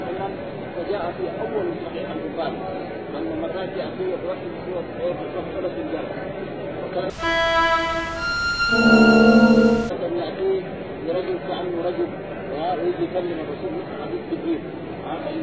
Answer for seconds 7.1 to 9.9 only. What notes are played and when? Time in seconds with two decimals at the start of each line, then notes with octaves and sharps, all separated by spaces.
7.20 E4
8.19 F6
8.72 D2 A3 A#3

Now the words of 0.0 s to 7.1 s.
عليه وسلم؟ فجاء في أول صحيح البخاري. لما مرات يأتي الوحي بصوره إيه بصوره الجار وكان